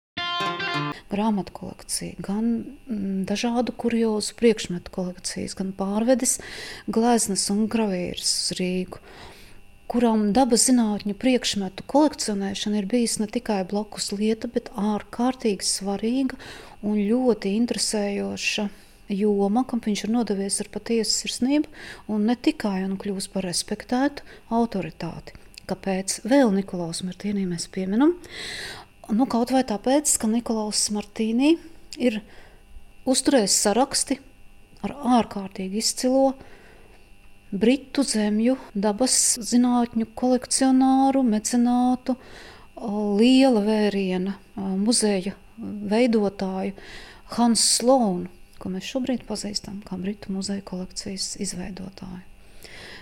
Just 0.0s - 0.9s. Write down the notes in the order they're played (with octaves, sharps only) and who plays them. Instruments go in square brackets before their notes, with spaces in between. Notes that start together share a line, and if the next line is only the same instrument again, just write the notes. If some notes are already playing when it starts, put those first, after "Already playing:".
[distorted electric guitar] F4
[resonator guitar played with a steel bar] G3
F3
[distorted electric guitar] G4
F4
[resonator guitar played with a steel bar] D3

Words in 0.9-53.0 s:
grāmatu kolekciju, gan mm, dažādu kuriozu priekšmetu kolekcijas, gan pārvedis gleznas un gravīras uz Rīgu kurām dabas zinātņu priekšmetu kolekcionēšana ir bijusi ne tikai blakus lieta, bet ārkārtīgi svarīga un ļoti interesējoša joma, kam viņš ir nodevies ar patiesu sirsnību, un ne tikai un kļūst par respektētu autoritāti. Kāpēc vēl Nikolaus Martīnī mēs pieminam? Nu, kaut vai tāpēc, ka Nikolaus Martīnī ir uzturējis saraksti ar ārkārtīgi izcilo Britu zemju dabas zinātņu kolekcionāru, mecenātu, liela vēriena muzeja veidotāju Hansu Slonu, ko mēs šobrīd pazīstam kā Britu muzeja kolekcijas izveidotāju.